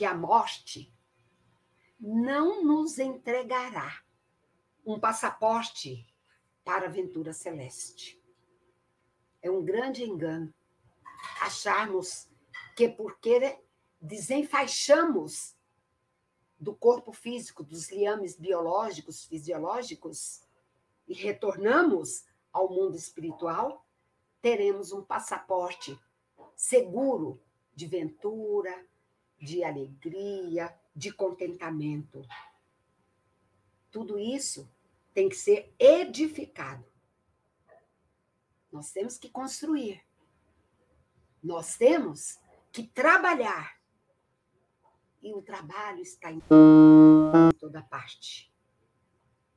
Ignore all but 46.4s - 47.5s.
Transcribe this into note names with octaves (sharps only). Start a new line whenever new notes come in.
D#3
E3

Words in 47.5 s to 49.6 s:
toda parte.